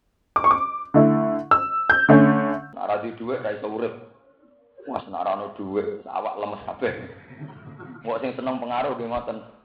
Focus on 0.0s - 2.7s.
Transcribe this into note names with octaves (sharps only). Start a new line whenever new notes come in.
D6
C#6
D6
D3 A3 E4
E6
G6
D3 A3 C#4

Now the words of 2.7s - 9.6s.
Ora di dhuwit ra iso urip. Mas narano dhuwit, awak lemes kabeh. Wong sing seneng pengaruh nggih ngoten.